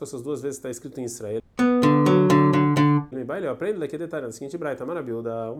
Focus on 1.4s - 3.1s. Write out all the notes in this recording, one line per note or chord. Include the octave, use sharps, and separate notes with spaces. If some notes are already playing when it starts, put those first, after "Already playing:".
B3
D3
F#3
D3
D3
D3